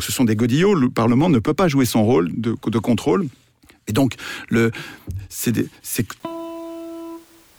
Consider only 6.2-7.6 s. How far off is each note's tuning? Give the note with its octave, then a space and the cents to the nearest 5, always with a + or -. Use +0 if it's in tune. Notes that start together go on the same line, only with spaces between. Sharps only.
E4 +15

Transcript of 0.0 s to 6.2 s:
ce sont des godillots, le Parlement ne peut pas jouer son rôle de contrôle. Et donc, c'est